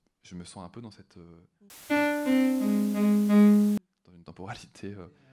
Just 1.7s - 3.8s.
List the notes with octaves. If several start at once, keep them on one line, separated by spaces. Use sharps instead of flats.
D4
C4
G#3
G#3
G#3